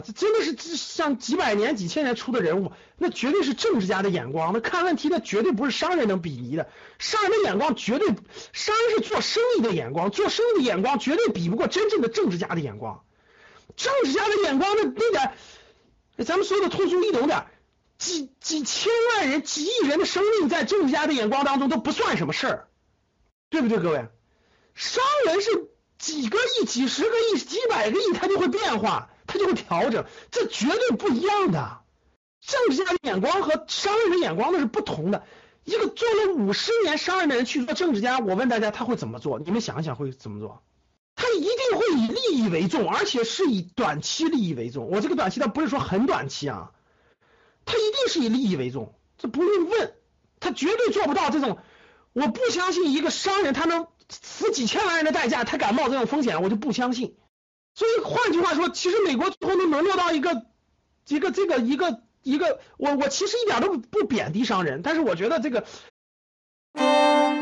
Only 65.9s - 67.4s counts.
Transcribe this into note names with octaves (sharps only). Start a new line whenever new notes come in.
C4 D4 C5